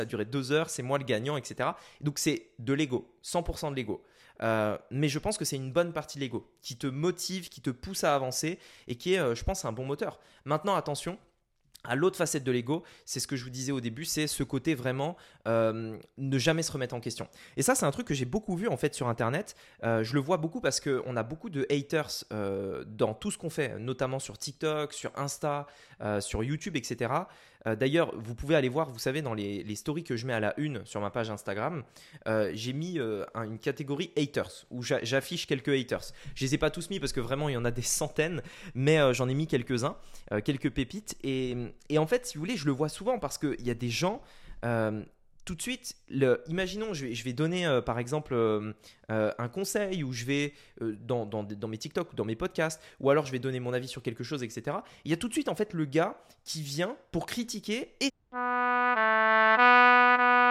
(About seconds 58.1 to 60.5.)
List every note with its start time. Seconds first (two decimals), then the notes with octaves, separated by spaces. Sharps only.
58.34 B3
58.95 A3
59.57 B3
60.18 B3